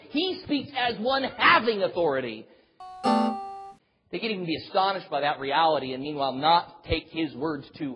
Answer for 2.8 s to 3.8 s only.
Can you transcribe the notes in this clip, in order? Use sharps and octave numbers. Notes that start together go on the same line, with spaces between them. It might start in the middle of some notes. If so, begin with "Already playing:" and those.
Already playing: F#4
B2 A3 D4 G4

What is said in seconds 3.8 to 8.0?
They can even be astonished by that reality and meanwhile not take his words to